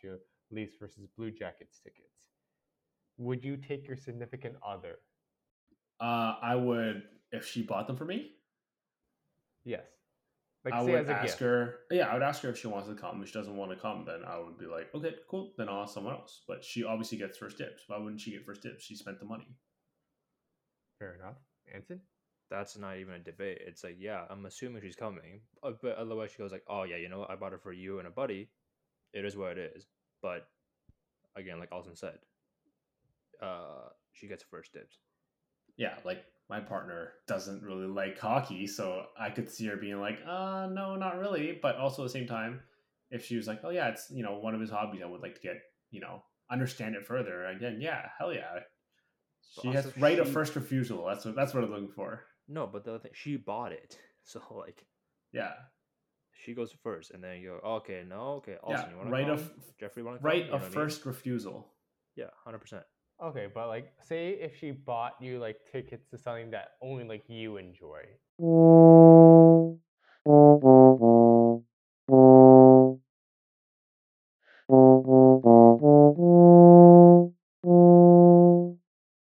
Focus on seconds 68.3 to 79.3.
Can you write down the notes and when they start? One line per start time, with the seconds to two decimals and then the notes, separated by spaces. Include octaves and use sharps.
68.41 E3
70.26 D3
70.64 C3
71.00 A#2
72.11 C3
74.70 C3
75.07 C3
75.44 A#2
75.81 D3
76.18 F3
77.66 F3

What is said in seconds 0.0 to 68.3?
you Leafs versus Blue Jackets tickets, would you take your significant other? Uh, I would if she bought them for me. Yes. Like I would ask gift. her. Yeah, I would ask her if she wants to come. If she doesn't want to come, then I would be like, okay, cool. Then I'll ask someone else. But she obviously gets first dibs. Why wouldn't she get first dibs? She spent the money. Fair enough. Anson? That's not even a debate. It's like, yeah, I'm assuming she's coming. Uh, but otherwise, she goes like, oh yeah, you know, what? I bought it for you and a buddy. It is what it is. But again, like Austin said, uh, she gets first dibs. Yeah, like my partner doesn't really like hockey, so I could see her being like, uh, no, not really. But also at the same time, if she was like, oh yeah, it's you know one of his hobbies, I would like to get you know understand it further. Again, yeah, hell yeah. She has right she, of first refusal. That's what that's what I'm looking for. No, but the thing, she bought it, so like, yeah, she goes first, and then you go, oh, okay, no, okay, Austin, yeah, you want right come? of Jeffrey want to right of first I mean? refusal. Yeah, hundred percent. Okay, but like, say if she bought you like tickets to something that only like you enjoy,